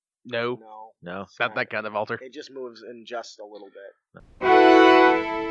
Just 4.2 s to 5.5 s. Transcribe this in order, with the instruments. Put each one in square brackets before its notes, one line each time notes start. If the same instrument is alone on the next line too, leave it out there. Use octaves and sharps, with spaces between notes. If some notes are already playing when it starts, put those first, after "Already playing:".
[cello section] E4 A4 [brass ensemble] F#4 F#5 [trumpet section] B4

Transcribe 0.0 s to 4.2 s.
No, No, No. not that kind of alter. it just moves in just a little bit.